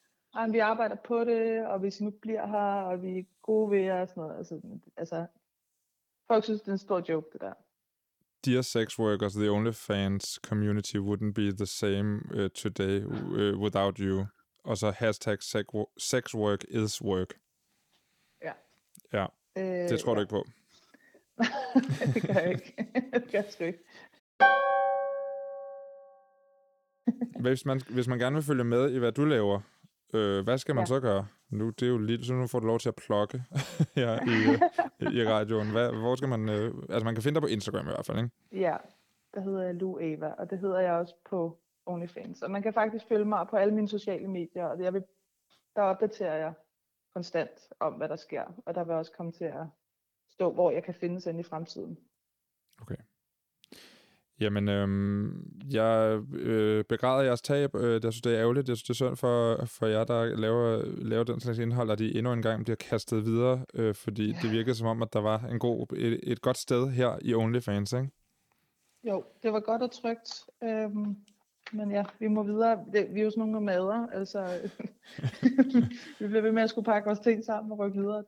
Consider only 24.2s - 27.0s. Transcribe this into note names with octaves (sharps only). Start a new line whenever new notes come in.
C#5 G5